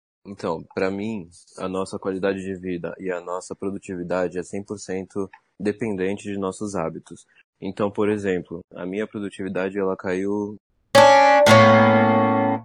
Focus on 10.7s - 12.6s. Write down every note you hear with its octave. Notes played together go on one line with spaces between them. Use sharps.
C#4 D4
A2 A#3 B3 C#4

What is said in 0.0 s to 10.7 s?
Então, pra mim, a nossa qualidade de vida e a nossa produtividade é 100% dependente de nossos hábitos. Então, por exemplo, a minha produtividade ela caiu